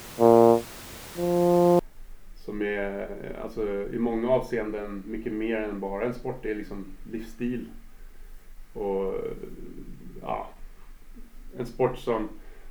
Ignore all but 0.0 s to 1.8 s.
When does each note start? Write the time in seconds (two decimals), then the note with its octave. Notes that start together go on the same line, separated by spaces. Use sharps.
0.20 A#2
1.17 F3